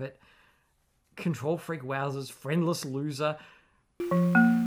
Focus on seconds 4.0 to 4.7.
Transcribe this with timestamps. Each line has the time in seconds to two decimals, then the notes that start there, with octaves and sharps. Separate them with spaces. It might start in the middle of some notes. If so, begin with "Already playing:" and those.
Already playing: F4
4.11 F3
4.35 A#3